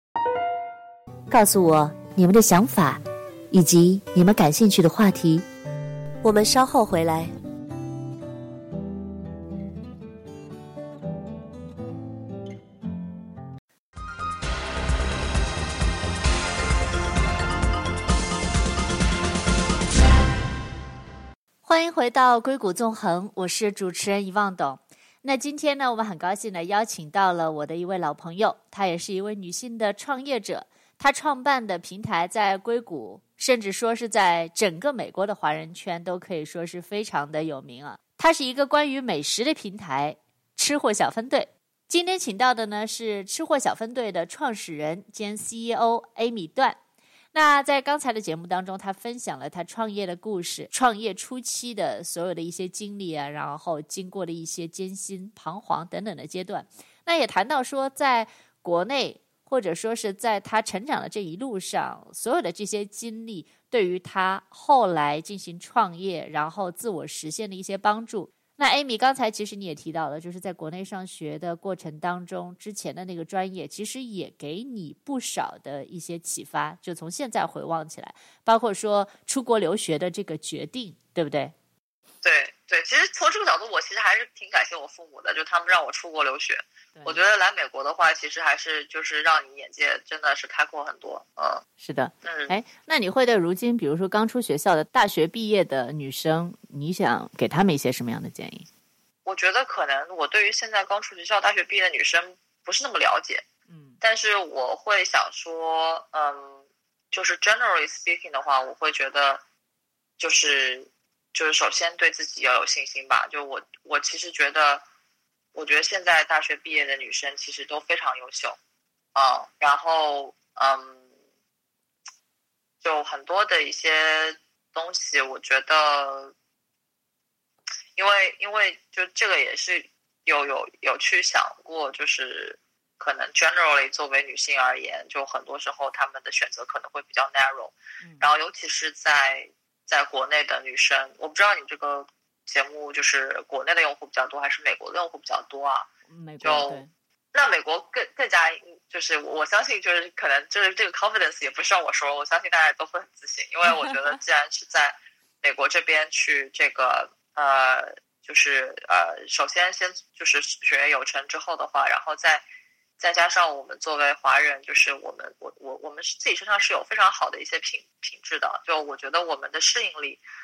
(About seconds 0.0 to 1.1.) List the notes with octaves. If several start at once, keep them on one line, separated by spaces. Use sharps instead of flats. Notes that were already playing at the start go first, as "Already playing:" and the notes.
A#5
B4
F5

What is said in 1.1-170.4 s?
告诉我你们的想法，以及你们感兴趣的话题。我们稍后回来。欢迎回到硅谷纵横，我是主持人遗忘董。那今天呢，我们很高兴的邀请到了我的一位老朋友，她也是一位女性的创业者。她创办的平台在硅谷，甚至说是在整个美国的华人圈都可以说是非常的有名啊。它是一个关于美食的平台——吃货小分队。今天请到的呢是吃货小分队的创始人兼 CEO Amy 段。那在刚才的节目当中，他分享了他创业的故事，创业初期的所有的一些经历啊，然后经过的一些艰辛、彷徨等等的阶段。那也谈到说，在国内或者说是在他成长的这一路上，所有的这些经历，对于他后来进行创业，然后自我实现的一些帮助。那 Amy 刚才其实你也提到了，就是在国内上学的过程当中，之前的那个专业其实也给你不少的一些启发。就从现在回望起来，包括说出国留学的这个决定，对不对？对对，其实从这个角度，我其实还是挺感谢我父母的，就他们让我出国留学。我觉得来美国的话，其实还是就是让你眼界真的是开阔很多。嗯，是的，嗯，哎，那你会对如今比如说刚出学校的大学毕业的女生，你想给他们一些什么样的建议？我觉得可能我对于现在刚出学校大学毕业的女生不是那么了解，嗯，但是我会想说，嗯，就是 generally speaking 的话，我会觉得 就是就是首先对自己要有信心吧。就我我其实觉得。我觉得现在大学毕业的女生其实都非常优秀，啊、嗯，然后嗯，就很多的一些东西，我觉得，因为因为就这个也是有有有去想过，就是 可能 generally 作为女性而言，就很多时候她们的选择可能会比较 narrow，然后尤其是在在国内的女生，我不知道你这个。节目就是国内的用户比较多，还是美国的用户比较多啊？美国就对那美国更更加 就是我相信就是可能就是这个 confidence 也不需要我说，我相信大家都会很自信，因为我觉得既然是在 美国这边去这个呃就是呃首先先就是学业有成之后的话，然后再再加上我们作为华人，就是我们我我我们自己身上是有非常好的一些品品质的，就我觉得我们的适应力，